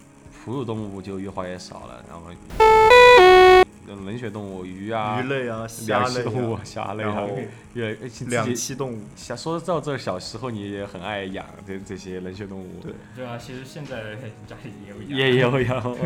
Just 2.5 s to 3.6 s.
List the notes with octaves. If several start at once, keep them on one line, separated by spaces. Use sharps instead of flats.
A4
B4
F#4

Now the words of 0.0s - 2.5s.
哺乳动物就越画越少了，然后